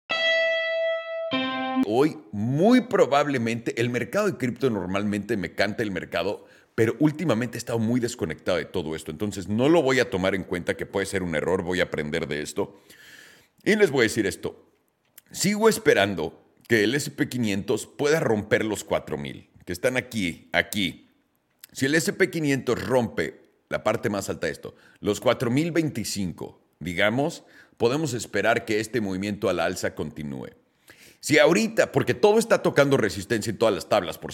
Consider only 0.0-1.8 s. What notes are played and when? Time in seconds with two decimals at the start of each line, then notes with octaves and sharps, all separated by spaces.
0.11 E5
1.33 C4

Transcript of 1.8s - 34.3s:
hoy? Muy probablemente el mercado de cripto normalmente me canta el mercado pero últimamente he estado muy desconectado de todo esto, entonces no lo voy a tomar en cuenta que puede ser un error, voy a aprender de esto. Y les voy a decir esto, Sigo esperando que el SP500 pueda romper los 4000, que están aquí, aquí. Si el SP500 rompe la parte más alta de esto, los 4025, digamos, podemos esperar que este movimiento a la alza continúe. Si ahorita, porque todo está tocando resistencia en todas las tablas, por